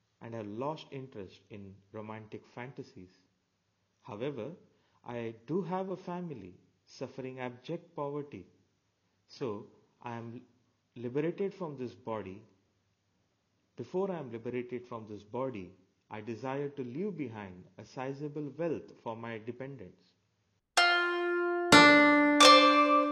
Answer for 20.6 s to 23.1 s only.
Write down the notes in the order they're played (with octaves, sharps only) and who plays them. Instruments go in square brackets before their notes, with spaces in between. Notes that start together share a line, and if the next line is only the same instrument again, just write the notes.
[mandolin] F4
[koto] D4
[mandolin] C5 D5 D6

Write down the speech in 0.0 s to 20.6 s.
and have lost interest in romantic fantasies. However, I do have a family suffering abject poverty. So I am liberated from this body. Before I am liberated from this body, I desire to leave behind a sizable wealth for my dependents.